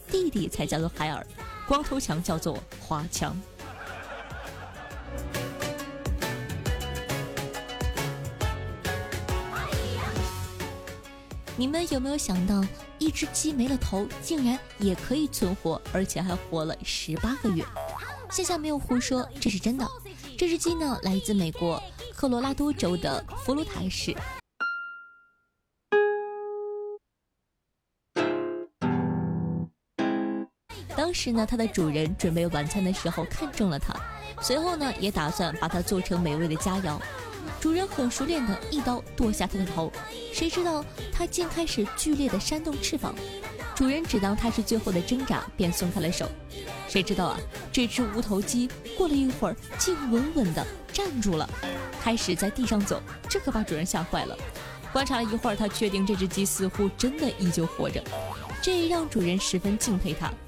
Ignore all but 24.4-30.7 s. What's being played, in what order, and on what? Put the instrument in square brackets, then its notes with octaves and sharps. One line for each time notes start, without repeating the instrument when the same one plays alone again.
[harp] F6
G#4
[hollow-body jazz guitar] D#4 F4 G#4 C5 E5
E2 G2 B2
G#3 C4 E4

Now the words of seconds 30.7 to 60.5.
当时呢，它的主人准备晚餐的时候看中了它。随后呢，也打算把它做成美味的佳肴。主人很熟练的一刀剁下它的头，谁知道它竟开始剧烈的扇动翅膀。主人只当它是最后的挣扎，便松开了手。谁知道啊，这只无头鸡过了一会儿，竟稳稳的站住了，开始在地上走。这可把主人吓坏了。观察了一会儿，他确定这只鸡似乎真的依旧活着，这让主人十分敬佩它，